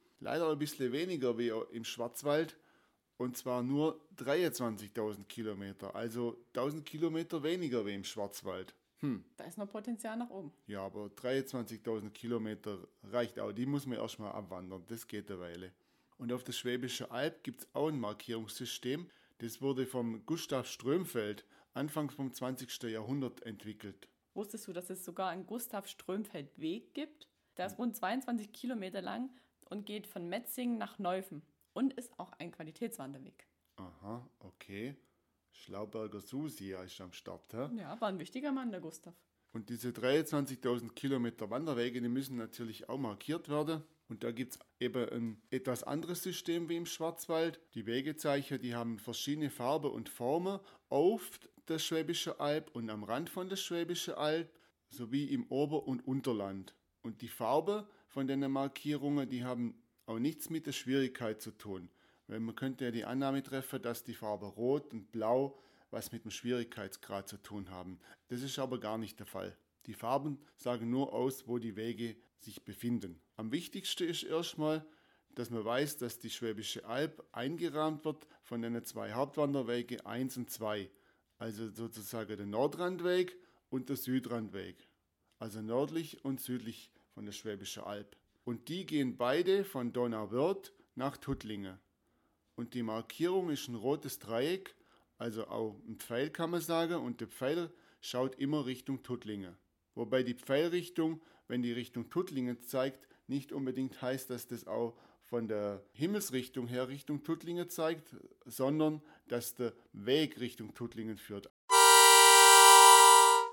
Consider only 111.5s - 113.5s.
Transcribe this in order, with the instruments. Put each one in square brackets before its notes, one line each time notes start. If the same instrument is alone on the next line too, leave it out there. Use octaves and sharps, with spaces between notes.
[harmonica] G4 A#4 B5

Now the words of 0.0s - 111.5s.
Leider ein bisschen weniger wie im Schwarzwald und zwar nur 23.000 Kilometer, also 1000 Kilometer weniger wie im Schwarzwald. Hm. Da ist noch Potenzial nach oben. Ja, aber 23.000 Kilometer reicht auch. Die muss man erstmal abwandern. Das geht eine Weile. Und auf der Schwäbische Alb gibt es auch ein Markierungssystem. Das wurde von Gustav Strömfeld Anfangs vom 20. Jahrhundert entwickelt. Wusstest du, dass es sogar einen Gustav Strömfeld Weg gibt? Der ist rund 22 Kilometer lang und geht von Metzingen nach Neufen und ist auch ein Qualitätswanderweg. Aha, okay. Schlauberger Susi ist am Start. He? Ja, war ein wichtiger Mann, der Gustav. Und diese 23.000 Kilometer Wanderwege, die müssen natürlich auch markiert werden. Und da gibt es eben ein etwas anderes System wie im Schwarzwald. Die Wegezeichen, die haben verschiedene Farben und Formen auf der Schwäbische Alb und am Rand von der Schwäbische Alb sowie im Ober- und Unterland. Und die Farbe von den Markierungen, die haben auch nichts mit der Schwierigkeit zu tun. Weil man könnte ja die Annahme treffen, dass die Farbe Rot und Blau was mit dem Schwierigkeitsgrad zu tun haben. Das ist aber gar nicht der Fall. Die Farben sagen nur aus, wo die Wege sich befinden. Am wichtigsten ist erstmal, dass man weiß, dass die Schwäbische Alb eingerahmt wird von den zwei Hauptwanderwege 1 und 2. Also sozusagen der Nordrandweg und der Südrandweg. Also nördlich und südlich von der Schwäbischen Alb. Und die gehen beide von Donauwörth nach Tuttlingen. Und die Markierung ist ein rotes Dreieck, also auch ein Pfeil kann man sagen, und der Pfeil schaut immer Richtung Tuttlingen. Wobei die Pfeilrichtung, wenn die Richtung Tuttlingen zeigt, nicht unbedingt heißt, dass das auch von der Himmelsrichtung her Richtung Tuttlingen zeigt, sondern dass der Weg Richtung Tuttlingen führt.